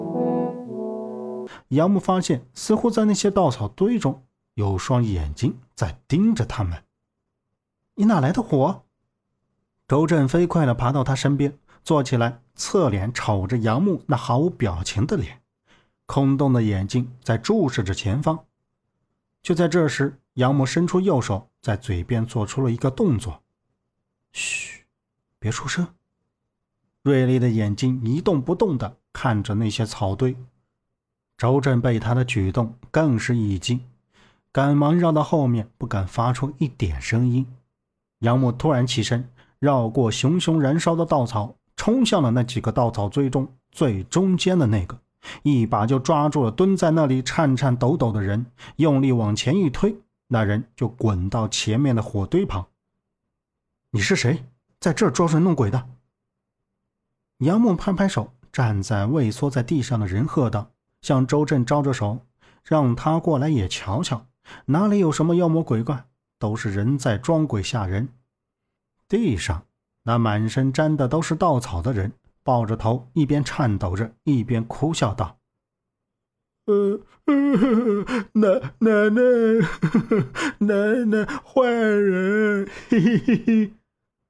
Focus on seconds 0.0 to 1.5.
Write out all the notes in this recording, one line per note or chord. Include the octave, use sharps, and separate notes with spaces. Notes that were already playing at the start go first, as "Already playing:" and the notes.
Already playing: F#2 E3 A3
B3
B2 A3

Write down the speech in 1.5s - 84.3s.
杨木发现，似乎在那些稻草堆中有双眼睛在盯着他们。你哪来的火？周震飞快地爬到他身边，坐起来，侧脸瞅着杨木那毫无表情的脸，空洞的眼睛在注视着前方。就在这时，杨木伸出右手，在嘴边做出了一个动作：“嘘，别出声。”锐利的眼睛一动不动地看着那些草堆，周震被他的举动更是一惊，赶忙绕到后面，不敢发出一点声音。杨木突然起身，绕过熊熊燃烧的稻草，冲向了那几个稻草堆中最中间的那个，一把就抓住了蹲在那里颤颤抖抖的人，用力往前一推，那人就滚到前面的火堆旁。你是谁，在这儿装神弄鬼的？杨木拍拍手，站在畏缩在地上的人喝道：“向周震招着手，让他过来也瞧瞧，哪里有什么妖魔鬼怪，都是人在装鬼吓人。”地上那满身沾的都是稻草的人，抱着头，一边颤抖着，一边哭笑道：“呃，奶奶 奶，奶奶，坏人！” 嘿嘿嘿嘿。